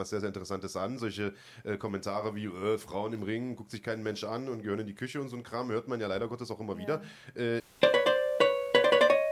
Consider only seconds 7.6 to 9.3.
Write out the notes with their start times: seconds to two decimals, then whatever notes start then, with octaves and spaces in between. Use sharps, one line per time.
7.83 C5 D5
7.94 B4 C#5
8.06 C5 D5
8.40 B4 C#5
8.75 B4 C#5
8.84 C5 D5
8.92 B4 C#5
9.01 C5 D5
9.10 C#5 D#5